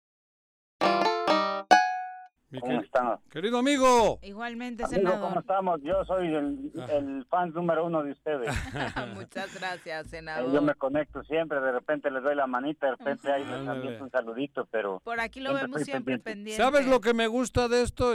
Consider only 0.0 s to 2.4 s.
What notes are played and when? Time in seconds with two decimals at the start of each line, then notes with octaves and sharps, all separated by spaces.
0.81 E3 G3 F4
1.01 F4 A4
1.27 G3 D#4
1.71 F#5 G#5